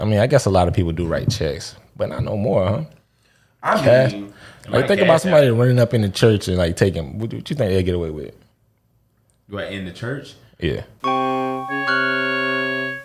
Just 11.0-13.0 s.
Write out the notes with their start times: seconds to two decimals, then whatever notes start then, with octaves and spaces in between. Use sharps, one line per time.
11.04 C3 G5 C#6
11.70 C#3 C#5
11.87 C3 C#6 F6 F#6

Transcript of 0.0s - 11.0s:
I mean, I guess a lot of people do write checks, but not no more, huh? I Cash. mean, Like, think about somebody out. running up in the church and like taking. What, what you think they get away with? Right in the church, Yeah.